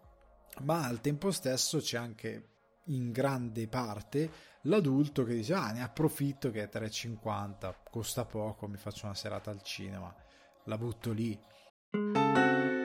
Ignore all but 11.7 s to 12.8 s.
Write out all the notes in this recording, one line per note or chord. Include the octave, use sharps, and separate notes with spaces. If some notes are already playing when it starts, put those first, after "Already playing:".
G#3
C#3 A4 A5
C4 F#4 F#5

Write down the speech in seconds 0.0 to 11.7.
Ma al tempo stesso c'è anche in grande parte l'adulto che dice ah ne approfitto che è 3,50 costa poco mi faccio una serata al cinema. La butto lì.